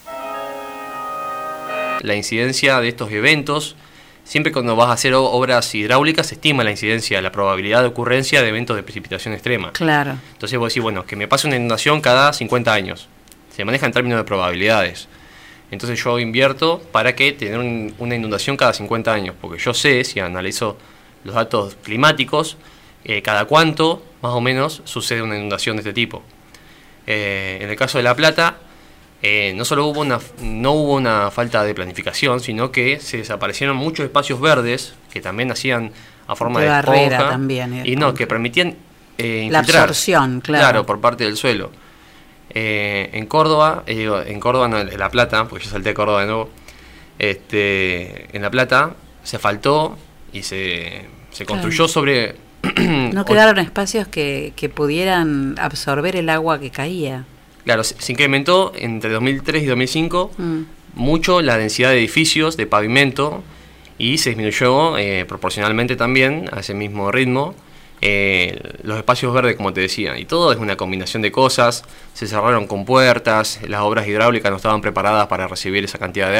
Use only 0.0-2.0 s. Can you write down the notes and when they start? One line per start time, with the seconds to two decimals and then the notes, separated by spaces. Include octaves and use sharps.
0.06 C#3 G#3 C4 D#4 E5
0.19 D#5
0.32 C#5
0.45 D#5
0.86 C3 D#3 F#3 C4 D#4
1.67 C3 F#3 A3 D#5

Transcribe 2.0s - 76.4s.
La incidencia de estos eventos, siempre cuando vas a hacer obras hidráulicas, se estima la incidencia, la probabilidad de ocurrencia de eventos de precipitación extrema. Claro. Entonces vos decís, bueno, que me pase una inundación cada 50 años. Se maneja en términos de probabilidades. Entonces yo invierto para que tener un- una inundación cada 50 años, porque yo sé, si analizo los datos climáticos, eh, cada cuánto más o menos sucede una inundación de este tipo. Eh, en el caso de La Plata, eh, no solo hubo una, no hubo una falta de planificación, sino que se desaparecieron muchos espacios verdes que también hacían a forma De de, barrera esponja, también, y no, que permitían eh, La infiltrar. absorción, claro. por parte del suelo. Eh, en Córdoba, eh, digo, en Córdoba, no, en La Plata, porque yo salté de Córdoba de nuevo, este, en La Plata se faltó y se, se construyó Claro. sobre... No quedaron espacios que, que pudieran absorber el agua que caía. Claro, se, se incrementó entre 2003 y 2005 Mm. mucho la densidad de edificios, de pavimento, y se disminuyó eh, proporcionalmente también a ese mismo ritmo eh, los espacios verdes, como te decía. Y todo es una combinación de cosas. Se cerraron con puertas, las obras hidráulicas no estaban preparadas para recibir esa cantidad de